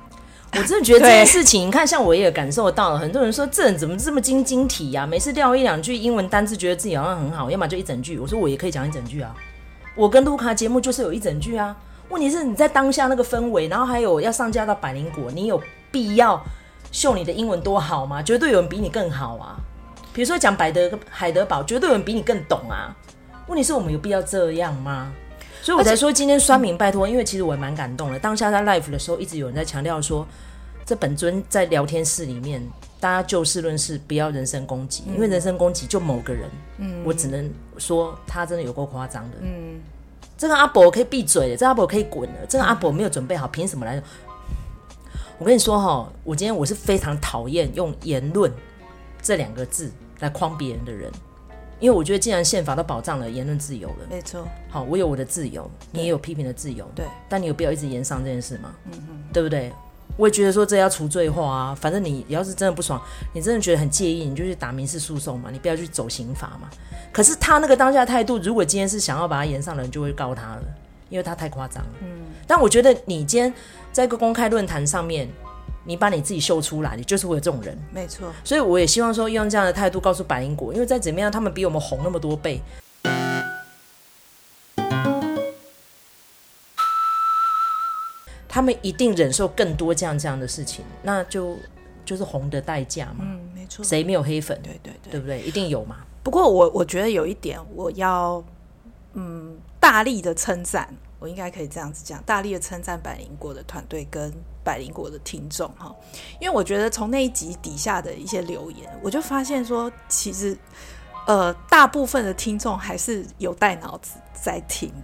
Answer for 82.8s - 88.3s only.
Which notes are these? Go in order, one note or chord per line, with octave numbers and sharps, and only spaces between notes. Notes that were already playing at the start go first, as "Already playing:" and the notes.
C3 F3 F#5
G4
C3
C#4
D#4
C#5
E6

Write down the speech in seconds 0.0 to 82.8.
我真的觉得这件事情，你看，像我也感受到了，很多人说这人怎么这么晶晶体呀、每次掉一两句英文单字，觉得自己好像很好，要么就一整句。我说我也可以讲一整句啊，我跟卢卡节目就是有一整句啊。问题是你在当下那个氛围，然后还有要上架到百灵果，你有必要？秀你的英文多好吗？绝对有人比你更好啊！比如说讲百德海德堡，绝对有人比你更懂啊！问题是我们有必要这样吗？所以我才说今天酸民拜托，因为其实我也蛮感动的。当下在 live 的时候，一直有人在强调说，这本尊在聊天室里面，大家就事论事，不要人身攻击，因为人身攻击就某个人，嗯，我只能说他真的有够夸张的，嗯，这个阿伯可以闭嘴了，这个阿伯可以滚了，这个阿伯没有准备好，凭什么来？我跟你说哈，我今天我是非常讨厌用言论这两个字来框别人的人，因为我觉得既然宪法都保障了言论自由了，没错。好，我有我的自由，你也有批评的自由，对。但你有必要一直延上这件事吗？嗯嗯，对不对？我也觉得说这要除罪化啊，反正你要是真的不爽，你真的觉得很介意，你就去打民事诉讼嘛，你不要去走刑法嘛。可是他那个当下态度，如果今天是想要把他延上的人，就会告他了。因为他太夸张了，嗯，但我觉得你今天在一个公开论坛上面，你把你自己秀出来，你就是会有这种人，没错。所以我也希望说，用这样的态度告诉百灵果，因为再怎么样，他们比我们红那么多倍，